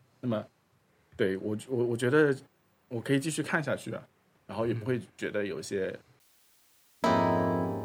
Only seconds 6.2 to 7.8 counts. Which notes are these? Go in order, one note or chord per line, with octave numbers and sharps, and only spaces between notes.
F2 G#2 A#3 C#4 E4 G4 D#5